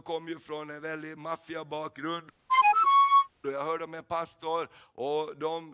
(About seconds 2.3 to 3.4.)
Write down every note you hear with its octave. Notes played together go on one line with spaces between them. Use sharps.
C6
G#5
E6
C#6